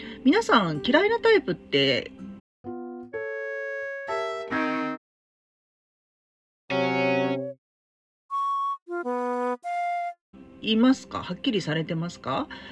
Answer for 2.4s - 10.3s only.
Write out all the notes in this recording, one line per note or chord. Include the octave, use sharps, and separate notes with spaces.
B3 F4
A4 C#5
G4 A#4 E5 A5
D#3 C4 G6 G#6 A#6
C3 F#3 C#4 C#5
C#6
F4
B3
F5